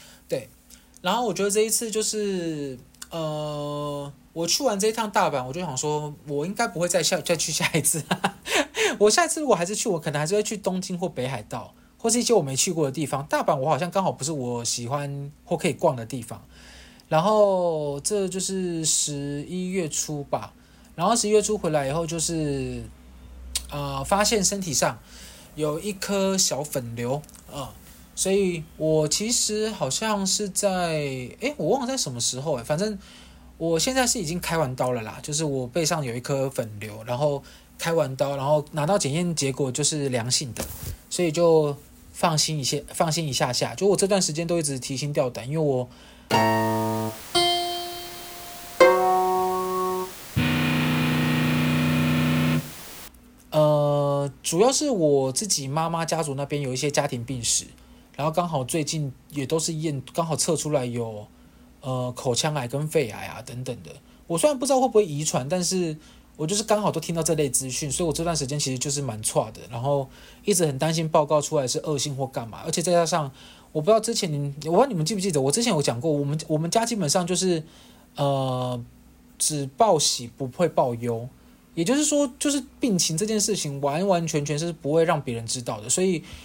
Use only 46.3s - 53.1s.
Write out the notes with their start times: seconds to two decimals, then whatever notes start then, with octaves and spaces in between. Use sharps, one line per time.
46.31 A2 A#5
47.35 F4 C6
48.80 F#3 F#4 C5
50.37 D#3 B3